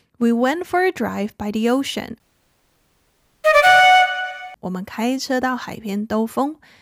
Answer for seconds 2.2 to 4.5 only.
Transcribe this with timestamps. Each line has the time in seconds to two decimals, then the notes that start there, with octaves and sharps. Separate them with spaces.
3.45 D#5
3.54 D5
3.63 F#5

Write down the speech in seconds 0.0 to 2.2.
We went for a drive by the ocean。